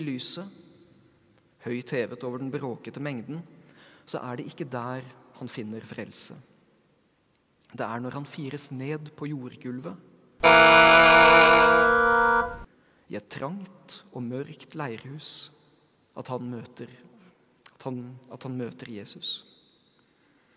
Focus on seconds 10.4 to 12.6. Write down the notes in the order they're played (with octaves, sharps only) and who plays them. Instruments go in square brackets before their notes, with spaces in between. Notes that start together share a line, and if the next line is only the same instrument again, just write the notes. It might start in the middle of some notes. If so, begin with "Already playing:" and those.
[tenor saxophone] E3 [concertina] A#3 A#4 B4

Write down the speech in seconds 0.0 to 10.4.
lyset, høyt hevet over den bråkete mengden, så er det ikke der han finner frelse. Det er når han fires ned på jordgulvet,